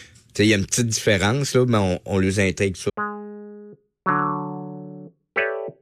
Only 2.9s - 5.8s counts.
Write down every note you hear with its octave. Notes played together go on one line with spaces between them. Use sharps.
G#3
D3 F#3
G4 A4 B4 C#5 D5 E5